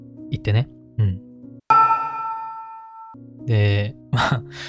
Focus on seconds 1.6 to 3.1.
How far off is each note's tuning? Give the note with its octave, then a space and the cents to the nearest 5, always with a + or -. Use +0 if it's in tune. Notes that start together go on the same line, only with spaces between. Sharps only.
A5 +30 E6 +20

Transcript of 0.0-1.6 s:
行ってね。うん。